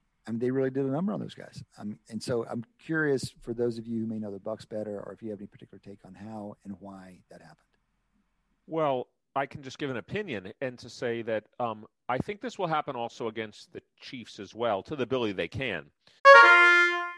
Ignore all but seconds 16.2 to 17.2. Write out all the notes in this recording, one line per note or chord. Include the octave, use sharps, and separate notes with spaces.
C#5
A#4
F4